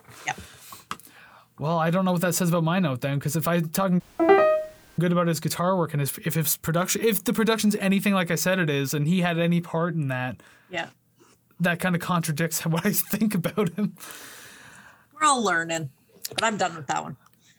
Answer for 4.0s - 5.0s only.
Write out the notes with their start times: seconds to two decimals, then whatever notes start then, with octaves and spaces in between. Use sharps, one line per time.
4.19 E4
4.29 G4
4.38 D#5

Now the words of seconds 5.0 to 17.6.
good about his guitar work and his, if his production, if the production's anything like I said it is, and he had any part in that, Yeah. that kind of contradicts what I think about him. We're all learning, but I'm done with that one.